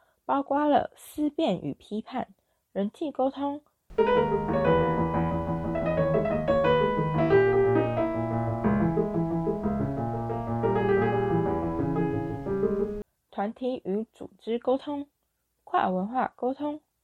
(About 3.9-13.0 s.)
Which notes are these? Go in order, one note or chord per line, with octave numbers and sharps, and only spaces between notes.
G#3 A#4
B4
D#2 A#4
G#3
D#2
C#5
E2 B4
A#3
E2
E2
E2
E2
E2
E5
E2 D#5
D#3 C#5
G#3 E5
E5
D#2 D#5
D#2 C#5
D#2 B4
G#3
D#3
D#2 E4
A#2 G4
A#3
G4
A#2
A#3 D#4
A#3 E4
A#2
A#2
A#2
C#2
E3
G#3
E3
E3
G#3
C#2
C#3
A#2
A#3
A#3
A#2
G3 A#4
G3 G#4
G4
A#2
G#4
G3
E3
E2
E3
C#3
E3 G#4
C#3
C#3
G3
G#3
G#3